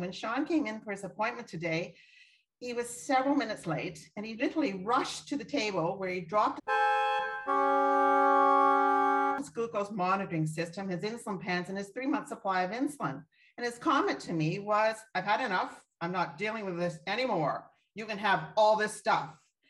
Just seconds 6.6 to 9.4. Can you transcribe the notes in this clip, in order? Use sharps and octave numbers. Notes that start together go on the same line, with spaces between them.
A4 C5 G#5 A5
C#4 G4 C#5